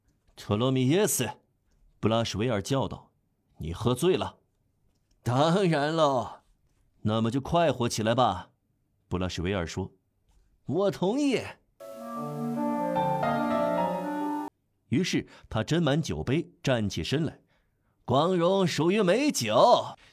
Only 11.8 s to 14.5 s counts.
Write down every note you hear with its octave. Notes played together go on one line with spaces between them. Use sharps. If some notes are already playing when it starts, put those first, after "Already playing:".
Already playing: C#5 E5
A#3
D3
A#3
D4
F3
D3 G5 A5
A#3
D#5 F5
D4
D5 E5
F3
F#3 G#5 A#5
D4
G4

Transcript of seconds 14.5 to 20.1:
于是他斟满酒杯，站起身来。“光荣属于美酒。